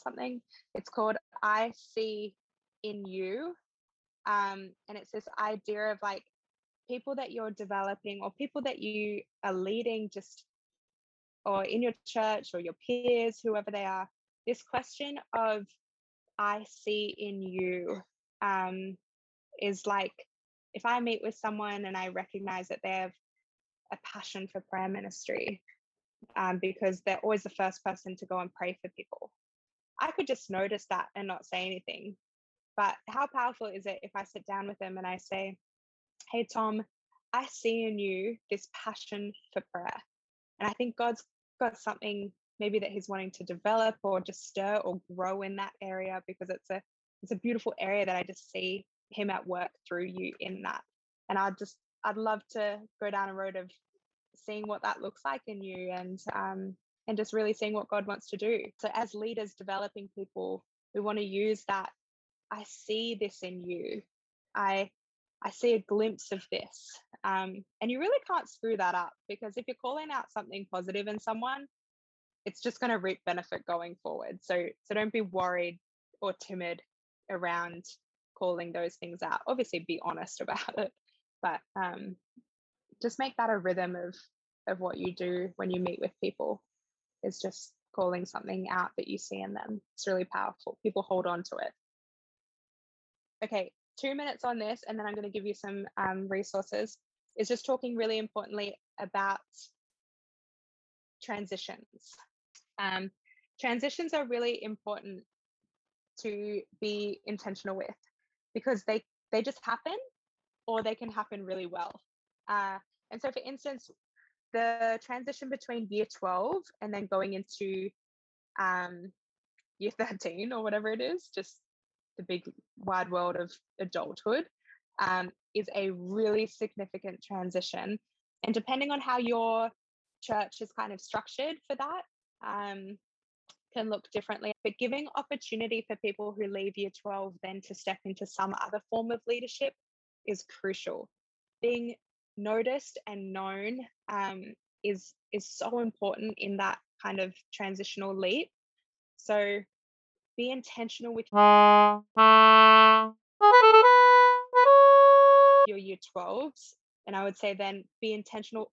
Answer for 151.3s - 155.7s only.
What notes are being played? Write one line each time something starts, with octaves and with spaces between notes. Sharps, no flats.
G#3
A3
G#4
B4
A4
A4
B4
B4
C#5